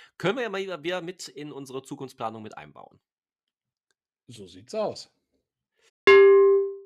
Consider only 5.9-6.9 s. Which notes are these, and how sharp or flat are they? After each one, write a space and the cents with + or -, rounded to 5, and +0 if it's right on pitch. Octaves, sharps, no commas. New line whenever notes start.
G4 +10